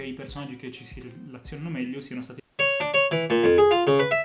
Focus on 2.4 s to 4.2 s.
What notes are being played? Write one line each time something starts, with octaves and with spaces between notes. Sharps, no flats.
C#5
D4
C#5
E3
A#2
F2
G#4
F4
C#3
B4
E5